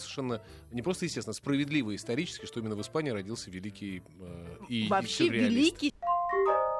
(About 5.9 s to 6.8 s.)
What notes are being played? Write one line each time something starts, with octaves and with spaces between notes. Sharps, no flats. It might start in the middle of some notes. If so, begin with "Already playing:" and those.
F5 C6
G4 C#6 A#6
C5 D5 D#5 G#5 A#5 D#6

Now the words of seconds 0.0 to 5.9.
совершенно не просто естественно, а справедливо исторически, что именно в Испании родился великий э, и, и Вообще сюрреалист. великий